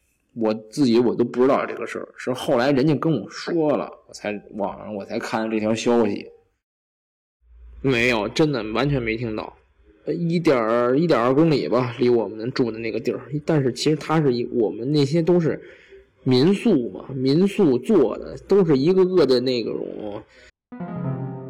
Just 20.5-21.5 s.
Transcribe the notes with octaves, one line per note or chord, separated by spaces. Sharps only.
B3
F3
G#3
C#3
C3